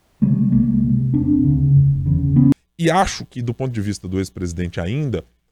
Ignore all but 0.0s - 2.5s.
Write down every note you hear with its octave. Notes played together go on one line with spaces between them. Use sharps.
C3 G3 A3
C2 G#3 A#3
C3
E1 C4 D4
D2 C#3
F1
E2 C#3
B3 C#4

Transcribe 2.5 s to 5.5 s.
E acho que, do ponto de vista do ex-presidente ainda,